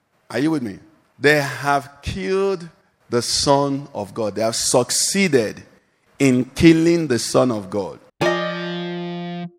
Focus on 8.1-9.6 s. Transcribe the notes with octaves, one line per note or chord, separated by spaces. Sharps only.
F3 F4 D5 D#5 F5 G#5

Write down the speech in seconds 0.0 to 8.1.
Are you with me? They have killed the Son of God. They have succeeded in killing the Son of God.